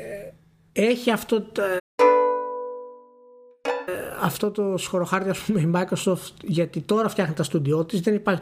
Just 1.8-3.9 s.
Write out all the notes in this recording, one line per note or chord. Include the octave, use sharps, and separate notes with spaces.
B3 D4 A4 B4
C#4 B4 F#5 A5